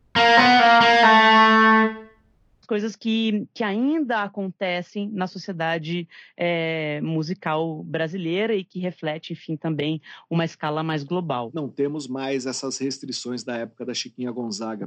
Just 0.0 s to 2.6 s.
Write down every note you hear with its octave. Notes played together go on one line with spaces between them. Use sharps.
A#3
B3
A#3
A#3
A3